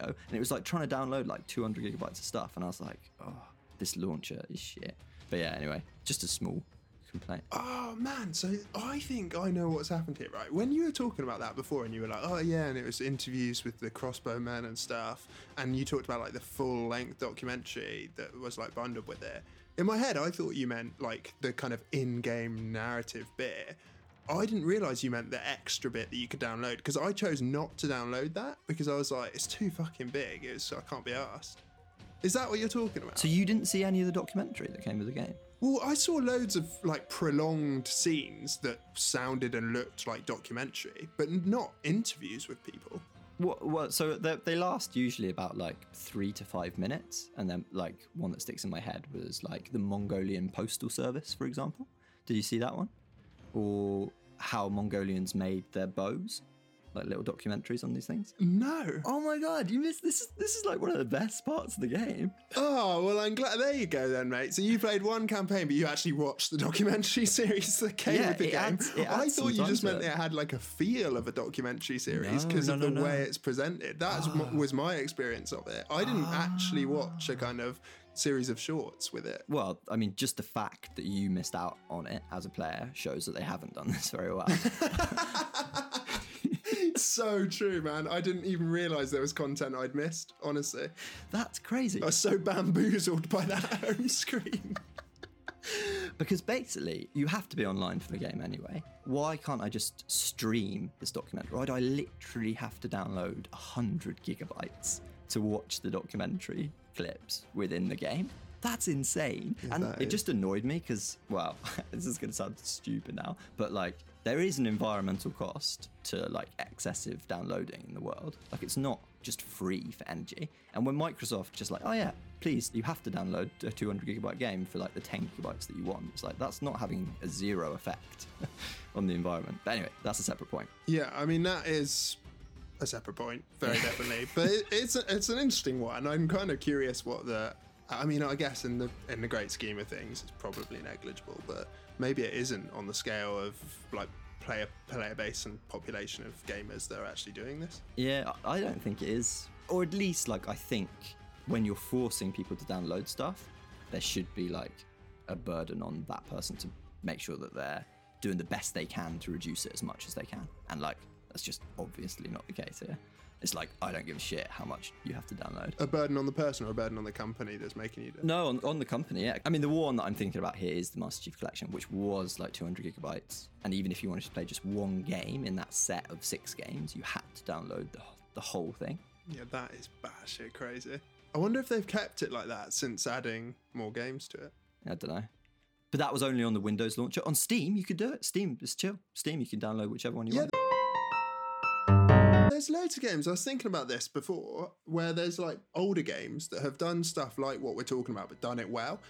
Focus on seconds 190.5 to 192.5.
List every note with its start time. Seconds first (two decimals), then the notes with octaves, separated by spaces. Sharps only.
190.53 C5
190.71 B5
190.95 A#5
191.11 E6
191.63 E6
191.88 G2
192.09 B1
192.33 F#4